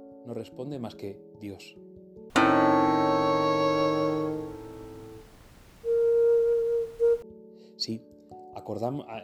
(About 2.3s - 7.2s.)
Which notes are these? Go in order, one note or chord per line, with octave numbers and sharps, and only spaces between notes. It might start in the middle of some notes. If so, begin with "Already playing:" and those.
A2 D#3 C4 C#4 D#4 C#5
A#4
A#4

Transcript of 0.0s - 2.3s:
no responde más que Dios.